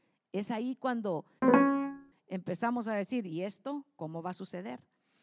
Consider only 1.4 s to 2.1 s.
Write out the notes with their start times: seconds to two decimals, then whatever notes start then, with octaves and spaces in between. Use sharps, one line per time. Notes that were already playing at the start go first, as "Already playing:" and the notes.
1.42 C4
1.48 B3
1.54 C#4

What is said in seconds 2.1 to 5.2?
empezamos a decir, ¿y esto cómo va a suceder?